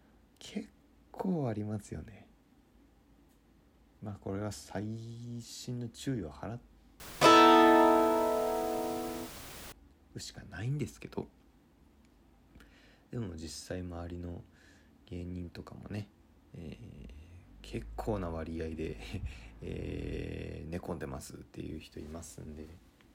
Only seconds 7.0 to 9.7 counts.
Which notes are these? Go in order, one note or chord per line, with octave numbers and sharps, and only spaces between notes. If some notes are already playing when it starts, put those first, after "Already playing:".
B3 D#4 E4 A4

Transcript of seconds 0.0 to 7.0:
結構ありますよね。まあこれは細心の注意を払